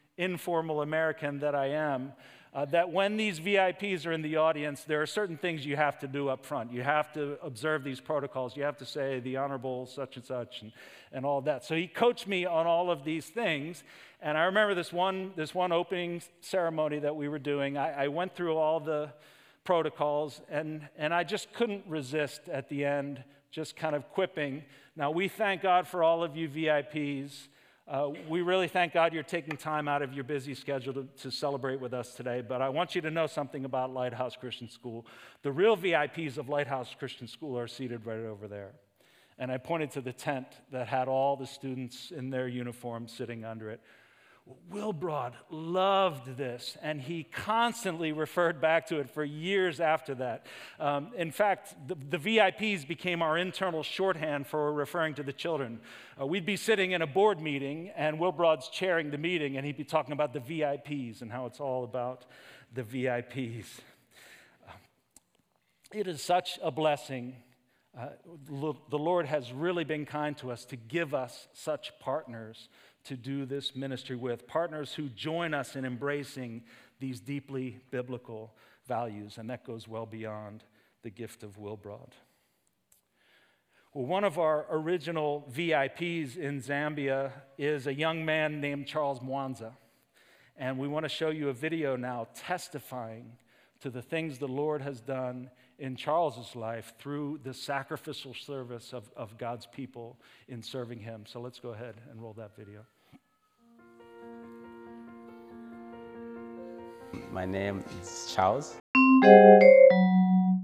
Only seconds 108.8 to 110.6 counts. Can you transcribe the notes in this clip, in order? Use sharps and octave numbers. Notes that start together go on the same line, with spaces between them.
C4
G3 G4 G#4 C5 D#5 F#5
C5 C#5
F#3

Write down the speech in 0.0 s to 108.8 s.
informal American that I am uh, that when these VIPs are in the audience, there are certain things you have to do up front. You have to observe these protocols. You have to say the honorable such and such and, and all that. So he coached me on all of these things. And I remember this one, this one opening ceremony that we were doing. I, I went through all the protocols and, and I just couldn't resist at the end, just kind of quipping. Now, we thank God for all of you VIPs. Uh, we really thank God you're taking time out of your busy schedule to, to, celebrate with us today. But I want you to know something about Lighthouse Christian School. The real VIPs of Lighthouse Christian School are seated right over there. And I pointed to the tent that had all the students in their uniforms sitting under it. Wilbrod loved this, and he constantly referred back to it for years after that. Um, in fact, the, the, VIPs became our internal shorthand for referring to the children. Uh, we'd be sitting in a board meeting, and Wilbrod's chairing the meeting, and he'd be talking about the VIPs and how it's all about the VIPs. Uh, it is such a blessing. Uh, the Lord has really been kind to us to give us such partners to do this ministry with, partners who join us in embracing these deeply biblical values, and that goes well beyond the gift of Wilbrod. Well, one of our original VIPs in Zambia is a young man named Charles Mwanza. And we want to show you a video now testifying to the things the Lord has done in Charles's life through the sacrificial service of, of God's people in serving him. So let's go ahead and roll that video. My name is Charles.